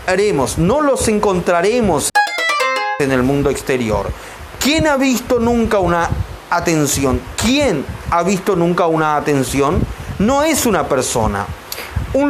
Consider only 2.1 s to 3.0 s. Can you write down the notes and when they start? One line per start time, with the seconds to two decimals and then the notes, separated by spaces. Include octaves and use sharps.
2.15 G#5
2.27 F5
2.38 E5
2.49 D5
2.60 C4 C5
2.76 G#4